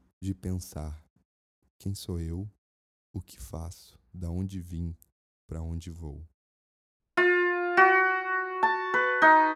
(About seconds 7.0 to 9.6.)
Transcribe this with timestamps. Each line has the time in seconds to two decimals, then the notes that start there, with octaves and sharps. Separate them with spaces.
7.17 F4
7.77 F#4
8.63 A5
8.94 B4
9.22 D#4